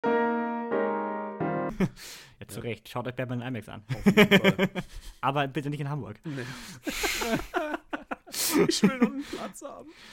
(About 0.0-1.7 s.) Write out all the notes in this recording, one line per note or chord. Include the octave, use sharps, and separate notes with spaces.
A#3 D#4 A#4
G#3 D#4 G4 A#4 C#5
D#3 G3 C4 F4